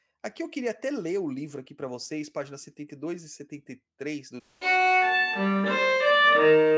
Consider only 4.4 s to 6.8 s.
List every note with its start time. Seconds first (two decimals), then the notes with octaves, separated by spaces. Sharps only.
4.62 F#4
5.02 A5
5.36 G3
5.66 C5
6.04 D5
6.36 D#3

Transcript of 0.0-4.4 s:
Aqui eu queria até ler o livro aqui para vocês, páginas 72 e 73 do